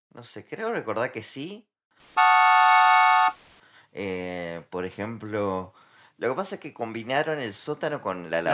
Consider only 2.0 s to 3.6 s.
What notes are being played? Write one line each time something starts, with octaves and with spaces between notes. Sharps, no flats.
F#5 A5 C#6 D#6 F6